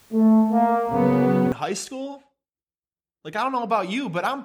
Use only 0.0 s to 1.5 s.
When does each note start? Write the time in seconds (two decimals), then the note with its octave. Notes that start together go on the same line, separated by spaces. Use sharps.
0.13 A3
0.52 A#3
0.92 C#3 F#3 B3